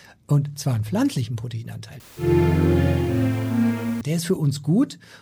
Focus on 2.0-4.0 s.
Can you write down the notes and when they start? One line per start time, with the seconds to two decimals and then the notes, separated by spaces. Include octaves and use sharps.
2.16 F2 C3 D#3 F4 A4
2.60 C#4 F4
3.03 A2 C4
3.47 A#3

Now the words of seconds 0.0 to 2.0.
Und zwar einen pflanzlichen Proteinanteil.